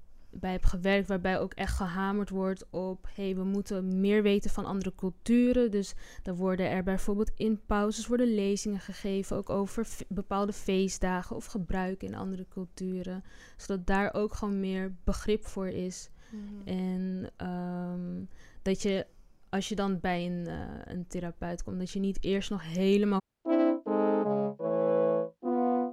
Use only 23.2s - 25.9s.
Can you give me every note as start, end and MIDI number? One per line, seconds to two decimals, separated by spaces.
23.47 23.73 60
23.47 23.73 62
23.47 23.73 64
23.87 24.23 56
23.87 24.23 60
23.87 24.23 63
23.87 24.23 69
24.25 24.49 49
24.25 24.49 56
24.61 25.24 52
24.61 25.24 57
24.61 25.24 71
24.61 25.24 73
25.44 25.87 59
25.44 25.87 65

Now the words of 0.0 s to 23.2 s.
bij heb gewerkt, waarbij ook echt gehamerd wordt op, hey, we moeten meer weten van andere culturen. Dus dan worden er bijvoorbeeld in pauzes worden lezingen gegeven, ook over bepaalde feestdagen of gebruiken in andere culturen, zodat daar ook gewoon meer begrip voor is. Mm-hmm. En um, dat je als je dan bij een, uh, een therapeut komt, dat je niet eerst nog helemaal